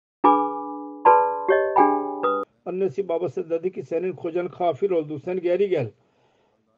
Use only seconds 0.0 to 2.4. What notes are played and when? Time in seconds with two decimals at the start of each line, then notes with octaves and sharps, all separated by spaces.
0.24 D4 G#4 B4 G#5 B5 D6
1.05 G#4 B4 D5 A5 B5 C6
1.48 G4 C#5 D#5
1.76 D4 G4 G#4 G5 G#5 B5
2.23 B4 D#6